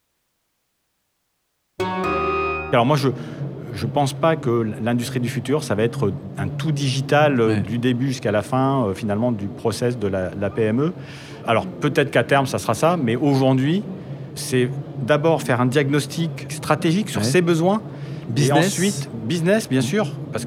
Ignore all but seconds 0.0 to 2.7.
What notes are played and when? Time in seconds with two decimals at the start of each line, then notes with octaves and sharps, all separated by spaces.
1.80 F#3 F#4
2.04 D#2 F4 G4 D#6